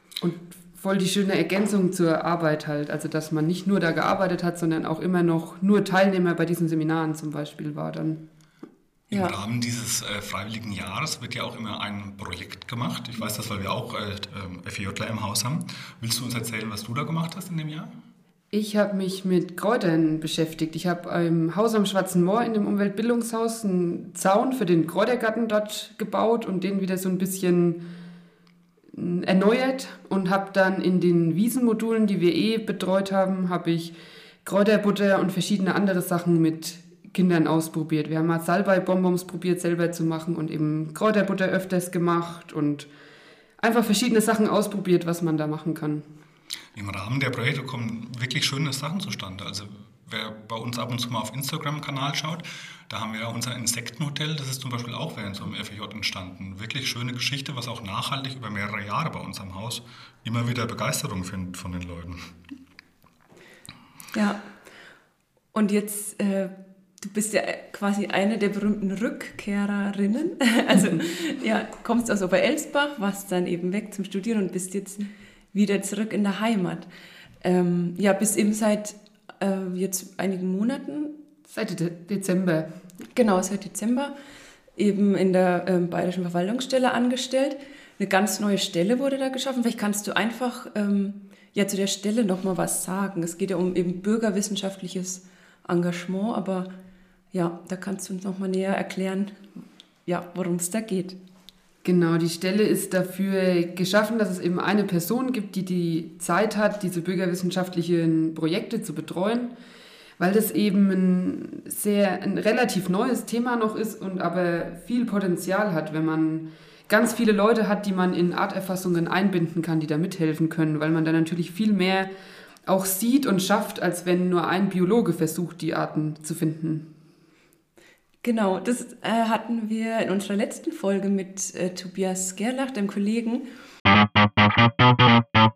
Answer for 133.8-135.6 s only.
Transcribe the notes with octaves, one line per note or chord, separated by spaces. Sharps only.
G2
G#2
G#2
G#2
A#2
B2
B2
A#2
A2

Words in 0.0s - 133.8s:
Und voll die schöne Ergänzung zur Arbeit halt. Also dass man nicht nur da gearbeitet hat, sondern auch immer noch nur Teilnehmer bei diesen Seminaren zum Beispiel war dann. Im Rahmen dieses äh, freiwilligen Jahres wird ja auch immer ein Projekt gemacht. Ich weiß das, weil wir auch äh, äh FEJler im Haus haben. Willst du uns erzählen, was du da gemacht hast in dem Jahr? Ich habe mich mit Kräutern beschäftigt. Ich habe im Haus am Schwarzen Moor in dem Umweltbildungshaus einen Zaun für den Kräutergarten dort gebaut und den wieder so ein bisschen erneuert und habe dann in den Wiesenmodulen, die wir eh betreut haben, habe ich Kräuterbutter und verschiedene andere Sachen mit Kindern ausprobiert. Wir haben mal Salbei-Bonbons probiert, selber zu machen und eben Kräuterbutter öfters gemacht und einfach verschiedene Sachen ausprobiert, was man da machen kann. Im Rahmen der Projekte kommen wirklich schöne Sachen zustande. Also wer bei uns ab und zu mal auf Instagram-Kanal schaut, da haben wir ja unser Insektenhotel, das ist zum Beispiel auch während so einem FEJ entstanden. Wirklich schöne Geschichte, was auch nachhaltig über mehrere Jahre bei uns am Haus immer wieder Begeisterung findet von den Leuten. Ja, und jetzt äh, du bist ja quasi eine der berühmten Rückkehrerinnen. Also ja, kommst aus Oberelsbach, warst dann eben weg zum Studieren und bist jetzt wieder zurück in der Heimat. Ähm, ja, bist eben seit äh, jetzt einigen Monaten. Seit De Dezember. Genau, seit Dezember eben in der äh, Bayerischen Verwaltungsstelle angestellt. Eine ganz neue Stelle wurde da geschaffen. Vielleicht kannst du einfach ähm, ja zu der Stelle nochmal was sagen. Es geht ja um eben bürgerwissenschaftliches Engagement, aber ja, da kannst du uns noch mal näher erklären, ja, worum es da geht. Genau, die Stelle ist dafür geschaffen, dass es eben eine Person gibt, die die Zeit hat, diese bürgerwissenschaftlichen Projekte zu betreuen, weil das eben ein sehr ein relativ neues Thema noch ist und aber viel Potenzial hat, wenn man ganz viele Leute hat, die man in Arterfassungen einbinden kann, die da mithelfen können, weil man dann natürlich viel mehr auch sieht und schafft, als wenn nur ein Biologe versucht, die Arten zu finden. Genau, das äh, hatten wir in unserer letzten Folge mit äh, Tobias Gerlach, dem Kollegen.